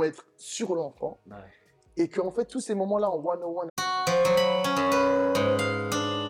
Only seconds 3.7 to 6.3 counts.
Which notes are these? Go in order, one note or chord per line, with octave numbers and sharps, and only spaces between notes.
F#4
F3
F#3
B5
C#4
F#2
B4
G#2
F5
D4